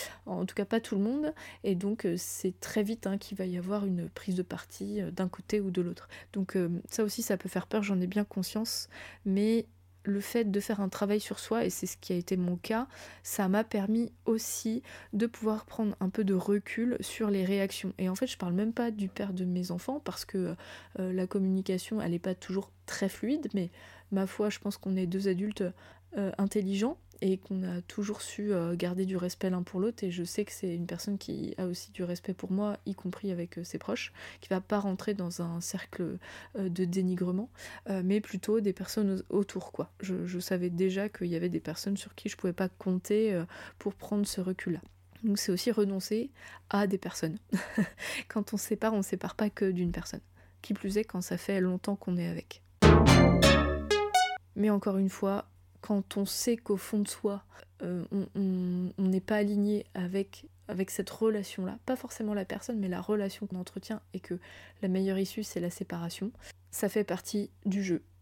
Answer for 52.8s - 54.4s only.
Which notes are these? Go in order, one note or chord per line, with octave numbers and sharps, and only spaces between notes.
A#1 D#2 A#2 D#3 G#3 A3
A#1 F#2 C3 F3 D5 C7
D2 C#5 D#5 E6 A6
G#4
F#5